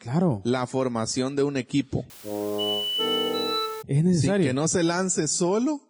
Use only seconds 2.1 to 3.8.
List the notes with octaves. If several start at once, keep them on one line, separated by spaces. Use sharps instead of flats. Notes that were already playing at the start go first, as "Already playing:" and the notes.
G#2
F#7
G2 D#3 B3 A4
E6